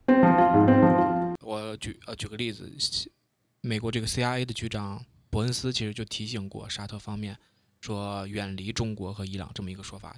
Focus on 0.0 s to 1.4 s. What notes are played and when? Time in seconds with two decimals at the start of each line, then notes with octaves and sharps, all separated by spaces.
0.08 C4
0.23 F3
0.38 F4
0.54 G#2
0.68 C4
0.82 F3
0.98 F4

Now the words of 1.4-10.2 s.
我举呃举个例子，美国这个 CIA 的局长伯恩斯其实就提醒过沙特方面，说远离中国和伊朗这么一个说法。